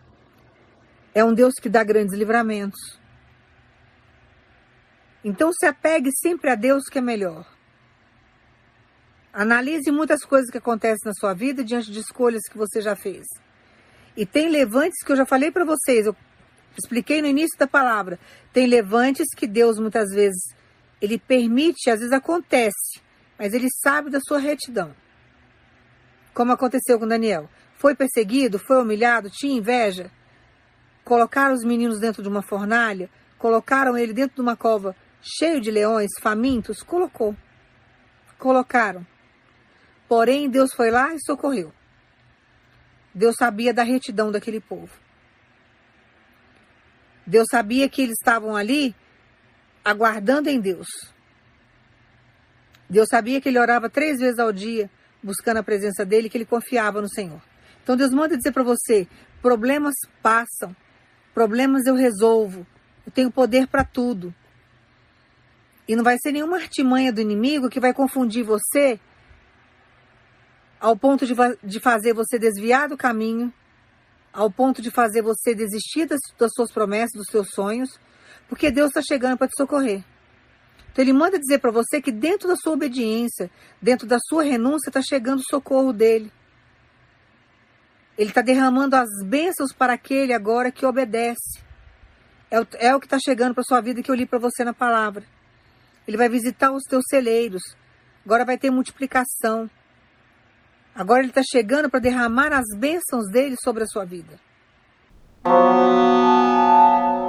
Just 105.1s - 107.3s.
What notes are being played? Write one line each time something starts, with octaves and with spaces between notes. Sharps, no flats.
F3 F#3 B3
G#5 A5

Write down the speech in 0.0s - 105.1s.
É um Deus que dá grandes livramentos. Então se apegue sempre a Deus que é melhor. Analise muitas coisas que acontecem na sua vida diante de escolhas que você já fez. E tem levantes que eu já falei para vocês, eu expliquei no início da palavra. Tem levantes que Deus muitas vezes ele permite, às vezes acontece, mas ele sabe da sua retidão. Como aconteceu com Daniel. Foi perseguido, foi humilhado, tinha inveja. Colocaram os meninos dentro de uma fornalha, colocaram ele dentro de uma cova cheio de leões, famintos, colocou. Colocaram. Porém, Deus foi lá e socorreu. Deus sabia da retidão daquele povo. Deus sabia que eles estavam ali aguardando em Deus. Deus sabia que ele orava três vezes ao dia, buscando a presença dele, que ele confiava no Senhor. Então Deus manda dizer para você: problemas passam, problemas eu resolvo, eu tenho poder para tudo. E não vai ser nenhuma artimanha do inimigo que vai confundir você ao ponto de, de fazer você desviar do caminho, ao ponto de fazer você desistir das, das suas promessas, dos seus sonhos, porque Deus está chegando para te socorrer. Então ele manda dizer para você que dentro da sua obediência, dentro da sua renúncia, está chegando o socorro dele. Ele está derramando as bênçãos para aquele agora que obedece. É o, é o que está chegando para sua vida que eu li para você na palavra. Ele vai visitar os teus celeiros. Agora vai ter multiplicação. Agora ele está chegando para derramar as bênçãos dele sobre a sua vida.